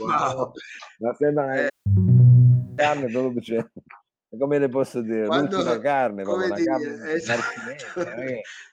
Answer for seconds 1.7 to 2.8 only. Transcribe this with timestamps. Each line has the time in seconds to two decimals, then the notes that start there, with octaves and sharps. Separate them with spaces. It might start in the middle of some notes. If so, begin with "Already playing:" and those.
1.86 G2
1.97 F#3
2.08 B2
2.19 B2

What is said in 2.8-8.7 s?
carne proprio come le posso dire quando, la carne, come dire, carne esatto, eh,